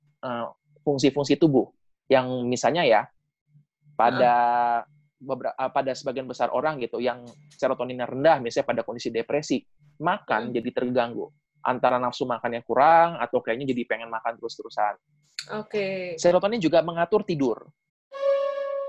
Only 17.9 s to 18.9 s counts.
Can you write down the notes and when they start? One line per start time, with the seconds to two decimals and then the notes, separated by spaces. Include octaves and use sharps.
18.14 C#5 D5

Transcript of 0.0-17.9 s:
eh, fungsi-fungsi tubuh. Yang misalnya ya pada beberapa pada sebagian besar orang gitu yang serotoninnya rendah misalnya pada kondisi depresi makan Hmm. jadi terganggu antara nafsu makannya kurang atau kayaknya jadi pengen makan terus-terusan Oke. serotonin juga mengatur tidur